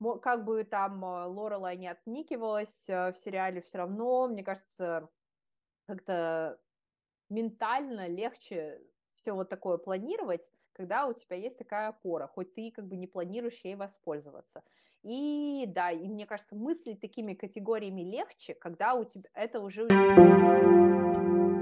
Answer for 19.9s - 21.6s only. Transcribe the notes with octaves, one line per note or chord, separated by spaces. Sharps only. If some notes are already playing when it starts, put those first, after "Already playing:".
Already playing: G3
F3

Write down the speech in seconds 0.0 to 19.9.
как бы там Лорелай не отникивалась в сериале, все равно, мне кажется, как-то ментально легче все вот такое планировать, когда у тебя есть такая опора, хоть ты как бы не планируешь ей воспользоваться. И да, и мне кажется, мыслить такими категориями легче, когда у тебя это уже у